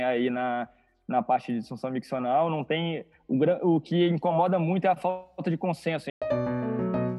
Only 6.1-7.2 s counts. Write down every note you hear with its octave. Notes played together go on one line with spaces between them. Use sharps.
D#5
B2 D5
B2
A3
F#3
B2 D#5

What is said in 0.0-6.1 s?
aí na, na parte de disfunção miccional. Não tem o, o que incomoda muito é a falta de consenso.